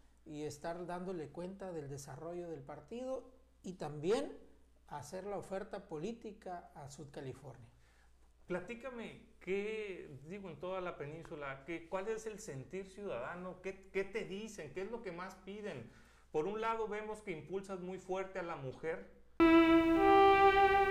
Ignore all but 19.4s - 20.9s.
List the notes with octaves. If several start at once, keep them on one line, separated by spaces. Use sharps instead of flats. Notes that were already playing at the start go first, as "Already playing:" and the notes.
Already playing: E4
G4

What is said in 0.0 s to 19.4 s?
y estar dándole cuenta del desarrollo del partido y también hacer la oferta política a Sud California. Platícame, ¿qué digo en toda la península? ¿qué, ¿Cuál es el sentir ciudadano? ¿Qué, ¿Qué te dicen? ¿Qué es lo que más piden? Por un lado vemos que impulsas muy fuerte a la mujer,